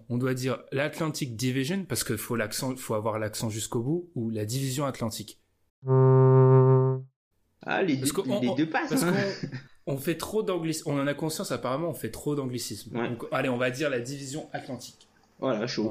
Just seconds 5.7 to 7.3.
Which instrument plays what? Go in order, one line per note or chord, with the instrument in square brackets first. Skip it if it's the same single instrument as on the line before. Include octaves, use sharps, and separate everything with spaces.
[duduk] C3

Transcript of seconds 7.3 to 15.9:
Ah, les, Parce deux, les on- deux passent. Parce hein. on fait trop d'anglicisme. On en a conscience apparemment. On fait trop d'anglicisme. Ouais. Donc, allez, on va dire la division Atlantique. Voilà, chaud.